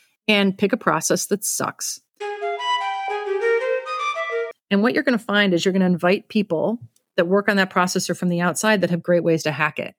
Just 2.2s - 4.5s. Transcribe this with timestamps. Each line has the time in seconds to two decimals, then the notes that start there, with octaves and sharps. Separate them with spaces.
2.21 G#4
2.41 F5
2.58 B5
2.81 G5
3.09 G#4
3.26 G4
3.41 A#4
3.60 C5
3.86 D#6
3.99 D6
4.16 E5
4.31 A#4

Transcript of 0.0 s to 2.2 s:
and pick a process that sucks?